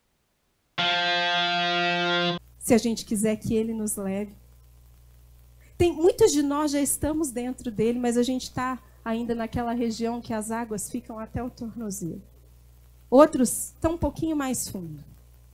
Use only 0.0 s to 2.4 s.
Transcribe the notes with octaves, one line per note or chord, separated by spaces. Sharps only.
F3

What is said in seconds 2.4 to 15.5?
se a gente quiser que ele nos leve. Tem, muitos de nós já estamos dentro dele, mas a gente está ainda naquela região que as águas ficam até o tornozelo. Outros estão um pouquinho mais fundo.